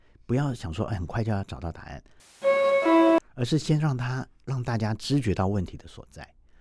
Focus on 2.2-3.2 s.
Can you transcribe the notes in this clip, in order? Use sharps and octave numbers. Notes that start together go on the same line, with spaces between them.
C#5
E4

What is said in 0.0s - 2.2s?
不要想说很快就要找到答案，